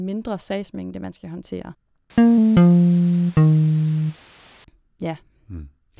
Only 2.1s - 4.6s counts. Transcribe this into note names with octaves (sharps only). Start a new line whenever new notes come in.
A#3
A3
F3
D#3